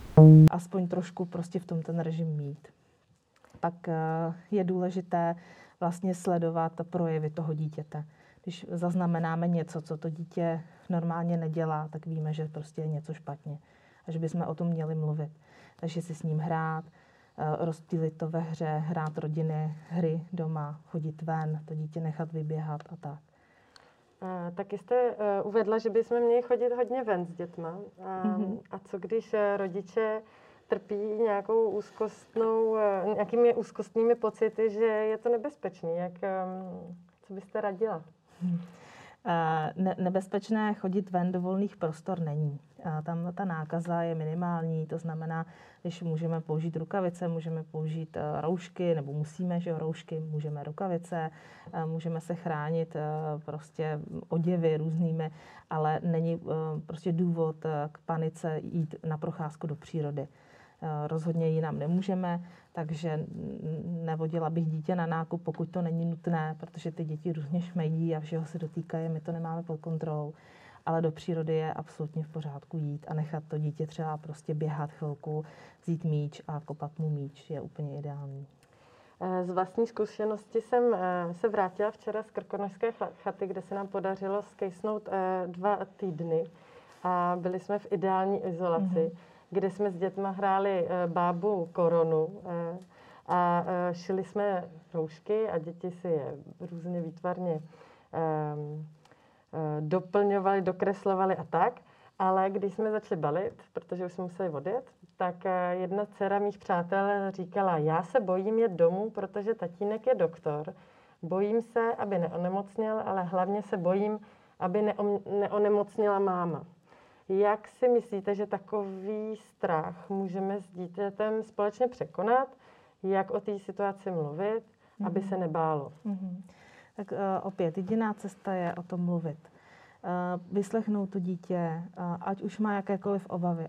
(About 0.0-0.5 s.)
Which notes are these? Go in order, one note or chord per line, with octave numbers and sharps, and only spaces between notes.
D#3